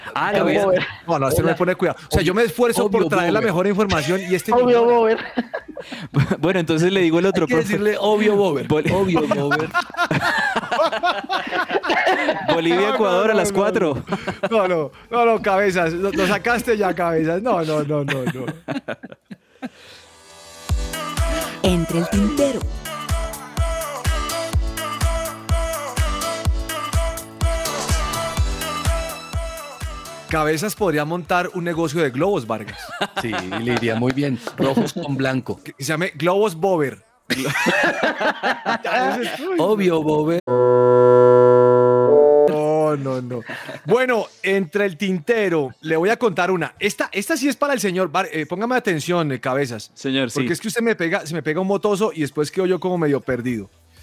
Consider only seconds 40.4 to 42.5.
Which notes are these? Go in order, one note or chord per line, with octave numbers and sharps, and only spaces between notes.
B2
D3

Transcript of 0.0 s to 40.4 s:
Ah, la ves. Bober. No, no, este me pone cuidado. O sea, yo me esfuerzo por Obvio traer la Bober. mejor información y este. Obvio, Bober. Bueno, entonces le digo el otro, Hay que profe. decirle obvio Bober. Bol- Obvio Bober. Bolivia-Ecuador a las 4. No, no, no, no, cabezas. Lo, lo sacaste ya, cabezas. No, no, no, no, no. Entre el tintero. Cabezas podría montar un negocio de globos, Vargas. Sí, le iría muy bien. Rojos con blanco. Que se llame Globos Bober. Obvio Bober.